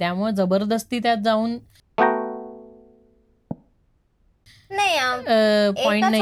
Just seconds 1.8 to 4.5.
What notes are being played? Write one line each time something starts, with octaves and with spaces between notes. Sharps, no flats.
A3 B3 F#4 G5 A#5